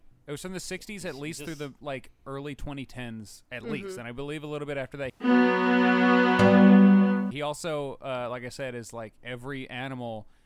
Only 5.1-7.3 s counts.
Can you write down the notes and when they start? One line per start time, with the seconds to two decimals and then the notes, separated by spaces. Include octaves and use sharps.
5.25 F#3 B3
6.39 G3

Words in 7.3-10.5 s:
He also, uh, like I said, is like every animal